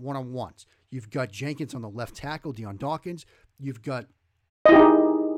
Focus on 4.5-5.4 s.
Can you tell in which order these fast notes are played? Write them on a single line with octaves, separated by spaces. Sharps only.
D#5 E4 G4 D#4 G#4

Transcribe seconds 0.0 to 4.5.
one on ones. You've got Jenkins on the left tackle, Dion Dawkins. You've got